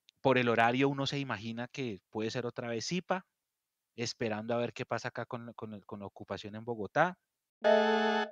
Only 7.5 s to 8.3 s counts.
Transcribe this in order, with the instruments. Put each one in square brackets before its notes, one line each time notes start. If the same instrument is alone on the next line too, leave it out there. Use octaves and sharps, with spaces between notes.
[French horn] A3 [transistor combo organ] G#4 A4 F#5 [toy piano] D#5 E5